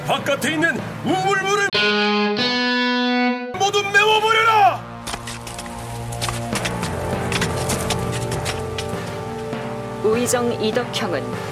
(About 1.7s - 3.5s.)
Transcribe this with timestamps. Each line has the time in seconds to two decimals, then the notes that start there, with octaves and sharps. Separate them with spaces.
1.75 G#3
2.39 B3